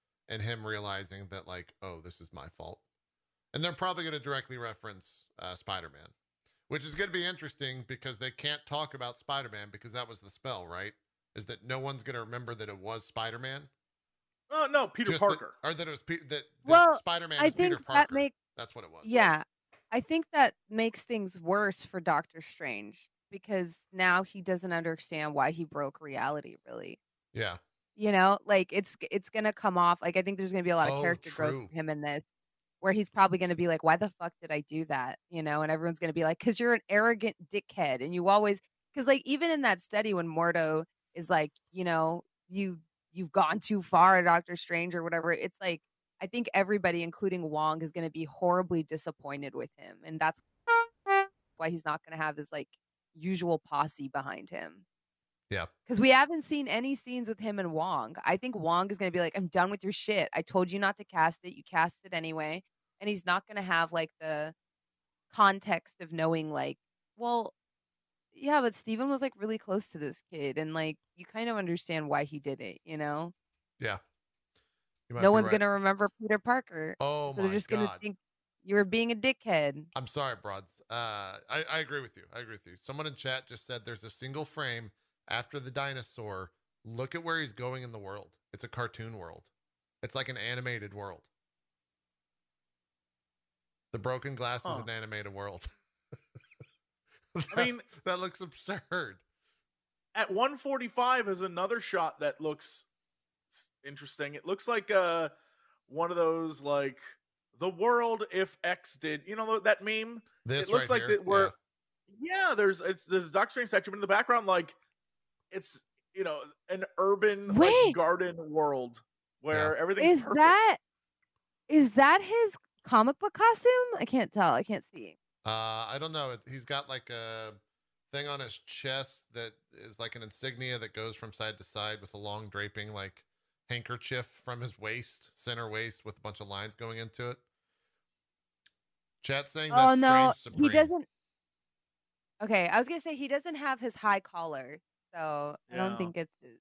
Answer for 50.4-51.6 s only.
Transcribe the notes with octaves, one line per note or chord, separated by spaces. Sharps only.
A#4
G4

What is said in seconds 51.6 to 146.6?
why he's not going to have his like usual posse behind him. Yeah. because we haven't seen any scenes with him and Wong. I think Wong is going to be like, "I'm done with your shit. I told you not to cast it. You cast it anyway," and he's not going to have like the context of knowing like, well, yeah, but Stephen was like really close to this kid, and like you kind of understand why he did it, you know. Yeah. You No one's right. gonna remember Peter Parker. Oh so my they're just gonna think you were being a dickhead. I'm sorry, broads. Uh, I, I agree with you. I agree with you. Someone in chat just said there's a single frame after the dinosaur. Look at where he's going in the world. It's a cartoon world. It's like an animated world. The broken glass is an animated world. I mean, that looks absurd. at 145 is another shot that looks interesting. It looks like uh one of those like the world if X did, you know that meme? This it looks right like here, that we're yeah. there's it's there's a Doctor Strange section but in the background like it's you know an urban like, garden world where Yeah. everything's Is perfect. that is that his comic book costume? I can't tell. I can't see. Uh, I don't know. It- He's got like a thing on his chest that is like an insignia that goes from side to side with a long draping like handkerchief from his waist, center waist, with a bunch of lines going into it. Chat saying oh that's no, strange supreme. he doesn't. Okay, I was gonna say he doesn't have his high collar, so I don't think it's.